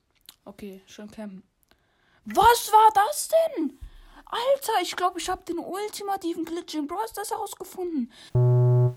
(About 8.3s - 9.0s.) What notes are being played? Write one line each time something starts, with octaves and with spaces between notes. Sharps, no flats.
B2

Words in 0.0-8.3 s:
Okay, schön campen. Was war das denn? Alter, ich glaube, ich habe den ultimativen Glitch in Brawl Stars herausgefunden.